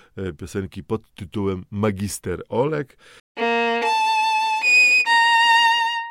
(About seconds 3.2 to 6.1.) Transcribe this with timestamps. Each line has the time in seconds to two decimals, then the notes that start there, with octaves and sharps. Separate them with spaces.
3.38 A#3
3.84 A5
4.64 D#7
5.07 A#5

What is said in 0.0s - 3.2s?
e, piosenki pod tytułem Magister Olek.